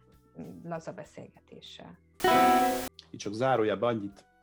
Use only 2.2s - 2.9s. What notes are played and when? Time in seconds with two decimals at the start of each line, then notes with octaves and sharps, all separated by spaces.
2.24 F#4
2.28 E4
2.31 B3
2.34 C4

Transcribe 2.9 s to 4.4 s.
Itt csak zárójában annyit